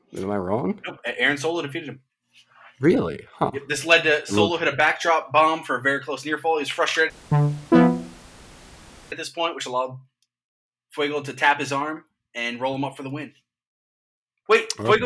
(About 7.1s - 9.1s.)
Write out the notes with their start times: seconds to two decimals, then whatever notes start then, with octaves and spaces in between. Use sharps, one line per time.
7.31 D3
7.72 F3 B3 E4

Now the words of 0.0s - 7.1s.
Am I wrong? Nope, Aaron Solo defeated him. Really? Huh. This led to Solo hit a backdrop bomb for a very close near fall. He was frustrated